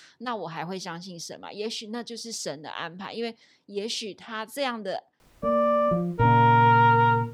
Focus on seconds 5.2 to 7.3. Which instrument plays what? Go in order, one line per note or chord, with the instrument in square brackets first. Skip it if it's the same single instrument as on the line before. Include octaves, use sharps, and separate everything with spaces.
[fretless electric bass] A#3 [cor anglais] D5
[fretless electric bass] F3
[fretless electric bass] A#2 C#3 [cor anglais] A#4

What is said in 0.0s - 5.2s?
那我还会相信神吗？也许那就是神的安排，因为也许他这样的